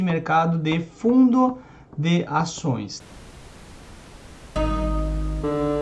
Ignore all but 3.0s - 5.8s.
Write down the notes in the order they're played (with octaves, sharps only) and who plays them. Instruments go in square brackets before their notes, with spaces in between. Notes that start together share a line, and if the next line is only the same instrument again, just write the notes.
[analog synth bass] G#1 [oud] D#4
[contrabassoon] D3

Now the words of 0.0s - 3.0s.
mercado de fundo de ações,